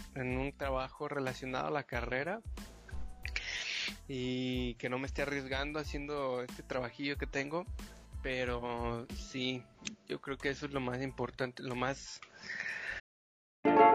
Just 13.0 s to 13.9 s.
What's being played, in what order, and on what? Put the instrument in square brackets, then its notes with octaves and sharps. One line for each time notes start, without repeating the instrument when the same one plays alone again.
[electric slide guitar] D4 F4 [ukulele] A4 D#5
[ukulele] A4 A5 [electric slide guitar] C#5 F5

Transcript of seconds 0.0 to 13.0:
en un trabajo relacionado a la carrera y que no me esté arriesgando haciendo este trabajillo que tengo. Pero sí, yo creo que eso es lo más importante, lo más